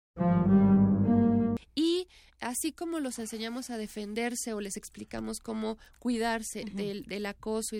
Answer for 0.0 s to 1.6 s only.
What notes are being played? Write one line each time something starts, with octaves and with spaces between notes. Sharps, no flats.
G#1 G2 F3
G3
A#3